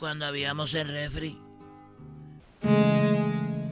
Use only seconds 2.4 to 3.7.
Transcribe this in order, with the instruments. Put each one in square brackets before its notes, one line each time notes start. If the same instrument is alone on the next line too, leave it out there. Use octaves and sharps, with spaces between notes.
[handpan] C#3 E3 A3 [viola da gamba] G#3